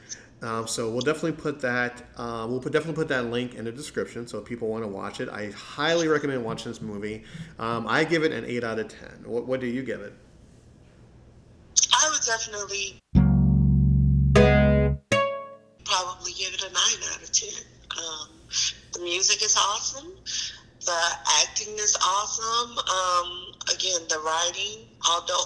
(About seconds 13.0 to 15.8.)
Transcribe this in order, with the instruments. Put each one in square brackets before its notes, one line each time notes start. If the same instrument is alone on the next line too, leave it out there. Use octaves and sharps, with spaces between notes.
[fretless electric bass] C#2 F#3 A#3
[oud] G#3 B3
C#5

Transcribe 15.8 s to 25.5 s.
probably give it a nine out of ten. Um, the music is awesome. The acting is awesome. Um, again, the writing, although